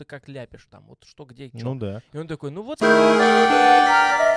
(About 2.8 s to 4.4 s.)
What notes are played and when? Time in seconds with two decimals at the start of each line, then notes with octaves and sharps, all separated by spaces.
2.81 D#3 A3 E4 G#4 A#4 G6
2.96 G#5
3.19 D5 F#5 G5
3.50 D4 B4
3.87 A#5 F6 B6
4.17 D#5 E5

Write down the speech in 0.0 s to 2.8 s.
как ляпишь там, вот что, где, чё. Ну да. И он такой, ну вот